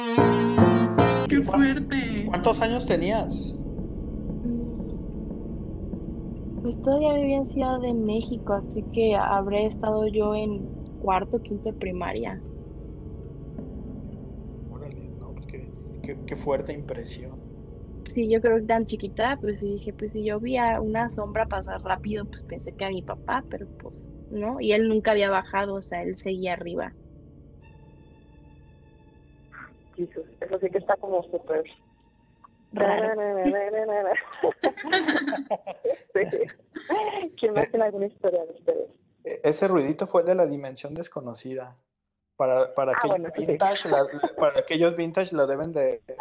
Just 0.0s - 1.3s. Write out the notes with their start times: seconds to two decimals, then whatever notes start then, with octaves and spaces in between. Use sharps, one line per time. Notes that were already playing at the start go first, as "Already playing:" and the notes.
Already playing: A#3
0.18 A#1
0.58 A2 F3
0.98 A#1 C4